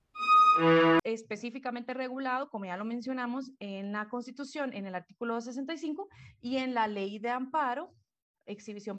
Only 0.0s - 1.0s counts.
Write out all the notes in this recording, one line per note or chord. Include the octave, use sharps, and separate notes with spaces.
D#6
E3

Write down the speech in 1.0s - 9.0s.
específicamente regulado, como ya lo mencionamos, en la Constitución, en el artículo 65 y en la ley de amparo exhibición